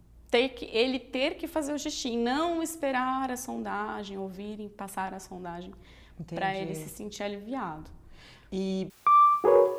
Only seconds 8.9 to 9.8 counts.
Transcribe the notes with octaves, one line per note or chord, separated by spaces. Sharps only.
D6
F#4 G#4 A#4 B4 C#5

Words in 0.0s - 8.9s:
ter que, ele ter que fazer o xixi, não esperar a sondagem, ouvirem passar a sondagem, para ele se sentir aliviado. E